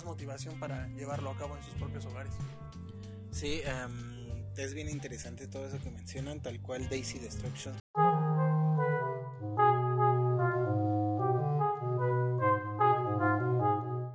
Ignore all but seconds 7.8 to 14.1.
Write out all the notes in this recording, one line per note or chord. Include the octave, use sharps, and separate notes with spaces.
D#3 G#4
F3
D#3
C5
D3 B4
D3
C3
G#2
B2 G#4
G#4
B2 F4
B2
G#2
B2 G4
D3
G#4
B2
B2 B4
G#2 C5
G#2
B2 G#4
B2
G#2
G#2 F4
B2
G#2 G#4
B2